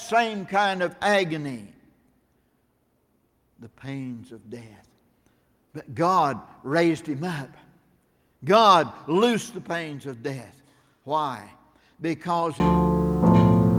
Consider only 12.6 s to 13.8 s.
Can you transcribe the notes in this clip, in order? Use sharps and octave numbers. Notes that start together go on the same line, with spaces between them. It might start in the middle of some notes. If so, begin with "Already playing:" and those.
Already playing: D2 D3 F3
B1 A2 F3